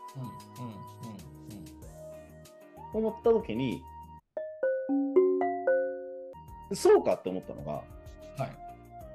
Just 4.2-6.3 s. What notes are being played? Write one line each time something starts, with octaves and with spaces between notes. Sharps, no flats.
D#5
C5
C#4
F#4
F5
C5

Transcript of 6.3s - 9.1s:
そうかって思ったのが、はい。